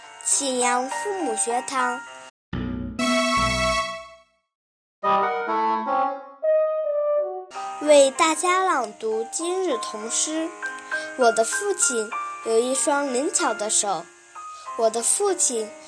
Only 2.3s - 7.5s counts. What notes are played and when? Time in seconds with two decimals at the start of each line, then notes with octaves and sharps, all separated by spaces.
2.53 B1 F#2 A2
2.99 B3 E5 C#6
3.36 D#1 B1
5.03 G3 D#5
5.22 A#4 F#5
5.47 A3 E4
5.86 C4 C#4
6.43 D#5
6.84 D5
7.18 F#4